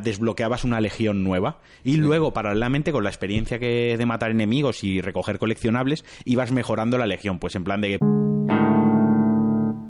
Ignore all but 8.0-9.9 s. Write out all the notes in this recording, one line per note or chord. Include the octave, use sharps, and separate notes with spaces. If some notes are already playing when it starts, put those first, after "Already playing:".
D3 G#3
D2 A2 D#3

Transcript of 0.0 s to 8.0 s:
desbloqueabas una legión nueva y luego paralelamente con la experiencia que de matar enemigos y recoger coleccionables ibas mejorando la legión. Pues en plan de que